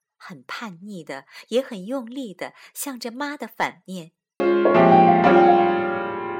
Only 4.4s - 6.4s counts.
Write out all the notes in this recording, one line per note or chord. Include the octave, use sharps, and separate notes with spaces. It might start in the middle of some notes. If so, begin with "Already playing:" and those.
Already playing: G#3 C#4 F4 C5 C#5
C#5
A#2 F3 G#3 C4 G4 E5
G5
F5
G3 C4 F4 G#4 C#5 F5
G5
F5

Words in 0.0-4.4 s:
很叛逆的，也很用力的，向着妈的反面，